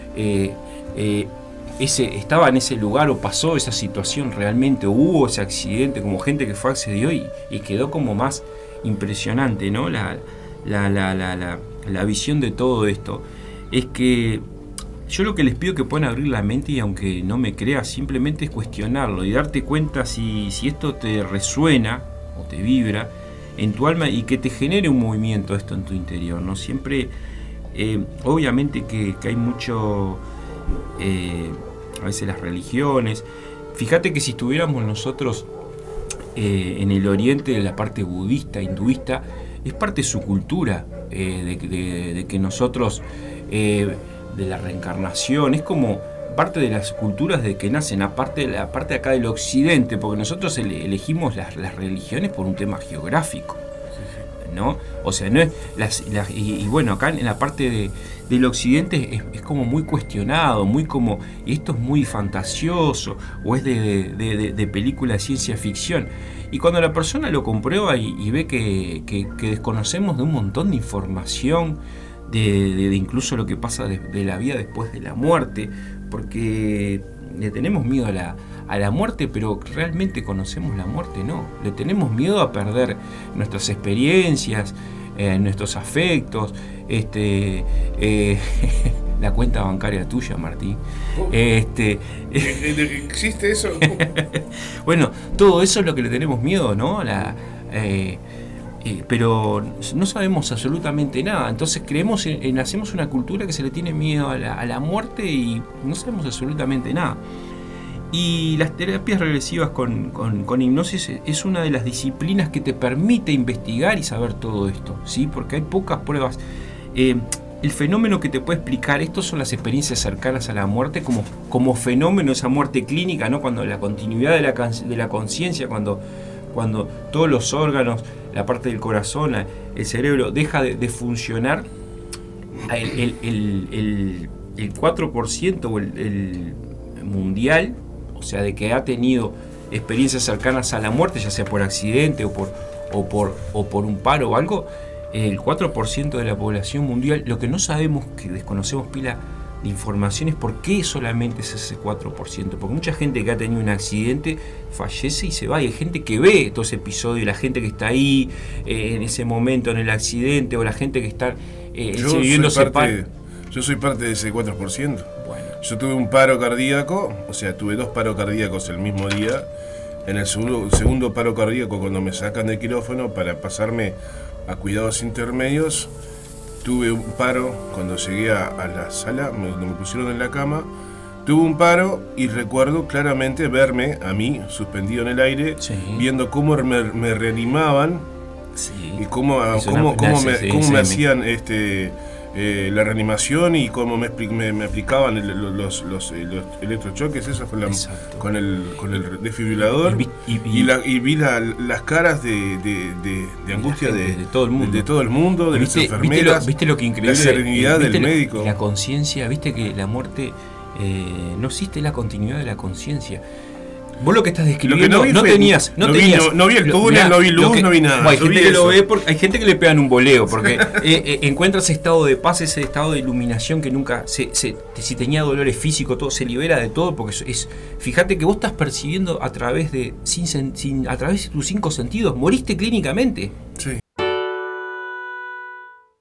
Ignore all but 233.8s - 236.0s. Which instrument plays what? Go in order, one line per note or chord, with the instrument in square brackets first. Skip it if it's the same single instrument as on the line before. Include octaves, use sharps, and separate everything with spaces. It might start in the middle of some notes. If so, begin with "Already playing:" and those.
[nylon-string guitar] F#4 [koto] A4 D5 [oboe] B4